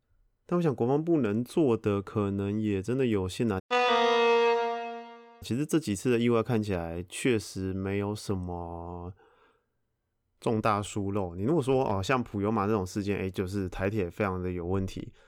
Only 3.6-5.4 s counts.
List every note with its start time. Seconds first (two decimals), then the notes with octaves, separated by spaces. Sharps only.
3.71 B3
3.89 A#3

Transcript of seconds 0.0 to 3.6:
但我想，国防部能做的可能也真的有限啊。